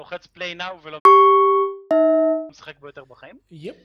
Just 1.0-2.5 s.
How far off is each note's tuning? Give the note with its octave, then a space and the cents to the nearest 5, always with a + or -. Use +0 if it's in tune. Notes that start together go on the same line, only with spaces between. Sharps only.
G4 +0 C#6 +0
D#4 +0 E5 -40